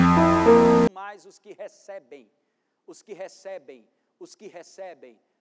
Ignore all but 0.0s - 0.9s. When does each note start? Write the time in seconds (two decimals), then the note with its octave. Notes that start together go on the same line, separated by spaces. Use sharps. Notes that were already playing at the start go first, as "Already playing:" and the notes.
Already playing: F2
0.17 E4
0.46 A#3